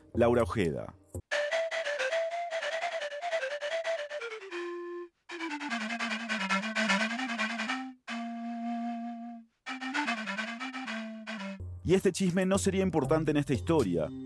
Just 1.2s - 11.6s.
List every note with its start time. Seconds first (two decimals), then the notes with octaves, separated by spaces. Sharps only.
1.32 D5
1.51 E5
1.71 E5
1.84 D5
1.99 C5
2.11 E5
2.31 F5
2.50 E5
2.61 D5
2.71 E5
2.81 F5
2.91 E5
3.00 D5
3.10 D5
3.21 F5
3.31 E5
3.40 C5
3.50 D5
3.60 D5
3.70 E5
3.84 E5
3.97 D5
4.09 D5
4.20 A#4
4.30 A4
4.40 G4
4.50 F4
5.30 F4
5.39 E4
5.50 D4
5.60 D4
5.70 A#3
5.79 A3
5.89 A#3
5.99 A#3
6.10 A3
6.19 A#3
6.28 A3
6.39 G3
6.49 G3
6.62 A3
6.75 A3
6.88 G3
6.99 A3
7.09 A#3
7.18 C4
7.28 A#3
7.38 A3
7.49 A#3
7.58 A3
7.68 C4
8.08 A#3
9.67 C4
9.80 C4
9.93 D4
10.06 A#3
10.16 A3
10.26 G3
10.37 A3
10.46 A#3
10.59 C4
10.73 C4
10.86 A3
11.27 A3
11.39 G3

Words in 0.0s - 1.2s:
Laura Ojeda.